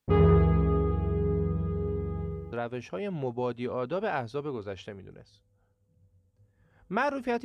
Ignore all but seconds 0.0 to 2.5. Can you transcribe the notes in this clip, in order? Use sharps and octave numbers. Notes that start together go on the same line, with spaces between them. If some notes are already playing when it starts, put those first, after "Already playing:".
C#2 F#2 E3 G#4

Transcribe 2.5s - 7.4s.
روش های مبادی آداب احزاب گذشته می‌دونست. معروفیت